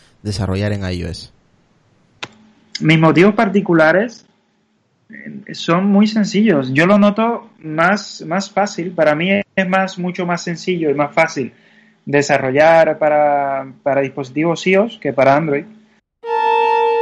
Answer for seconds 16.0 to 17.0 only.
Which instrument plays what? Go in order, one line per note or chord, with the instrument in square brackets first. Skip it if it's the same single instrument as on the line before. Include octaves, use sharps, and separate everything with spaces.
[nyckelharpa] A#4 A5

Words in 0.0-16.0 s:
desarrollar en iOS. Mis motivos particulares eh, son muy sencillos. Yo lo noto más, más fácil. Para mí es más, mucho más sencillo y más fácil desarrollar para, para dispositivos iOS que para Android.